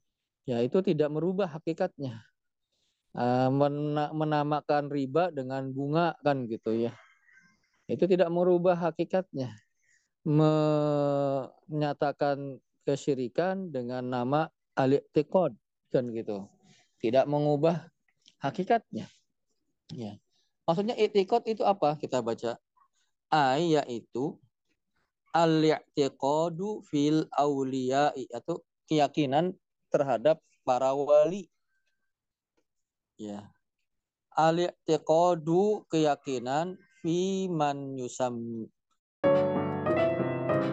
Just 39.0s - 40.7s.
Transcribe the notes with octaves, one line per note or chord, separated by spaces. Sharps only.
G2 D3 F#3 A3 C#5
G2 D3 F#3 A3
E2 C3 F3 D#5
E5
E2 C3 F3
C#3 E3 G3 C4 D#5